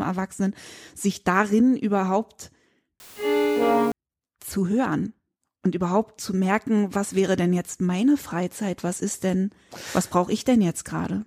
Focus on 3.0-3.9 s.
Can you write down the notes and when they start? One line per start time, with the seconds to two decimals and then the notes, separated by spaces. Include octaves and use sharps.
3.18 D4 G#4
3.56 C#3 A#3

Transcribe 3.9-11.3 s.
zu hören und überhaupt zu merken, was wäre denn jetzt meine Freizeit, was ist denn, was brauche ich denn jetzt gerade?